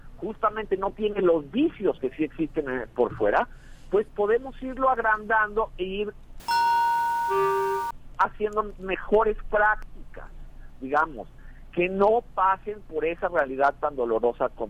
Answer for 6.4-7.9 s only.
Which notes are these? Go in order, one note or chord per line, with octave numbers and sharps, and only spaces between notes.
A#5 F#6
G4